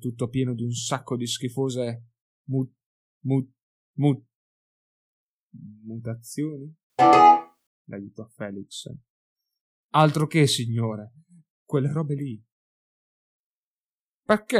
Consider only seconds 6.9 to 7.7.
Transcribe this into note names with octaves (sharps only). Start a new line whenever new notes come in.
E3 B3 D4
G#4